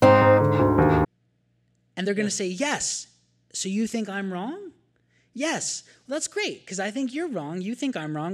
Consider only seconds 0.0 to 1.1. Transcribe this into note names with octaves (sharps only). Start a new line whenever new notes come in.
G#2 C4 D#4
G#2
D3
D2
D#2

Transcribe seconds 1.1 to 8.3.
And they're going to say, Yes. So you think I'm wrong? Yes. Well, that's great because I think you're wrong. You think I'm wrong.